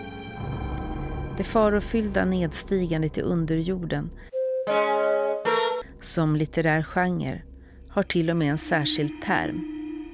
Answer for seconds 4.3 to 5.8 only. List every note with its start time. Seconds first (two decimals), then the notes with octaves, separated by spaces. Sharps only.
4.33 C5
4.67 G#3 C#4 D#5
5.45 A3 A#4 B4